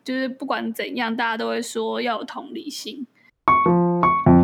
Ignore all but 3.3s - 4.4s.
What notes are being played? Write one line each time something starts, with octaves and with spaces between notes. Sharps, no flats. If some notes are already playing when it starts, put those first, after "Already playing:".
C#6
F3
C#6
F2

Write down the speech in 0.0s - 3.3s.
就是不管怎样，大家都会说要有同理心。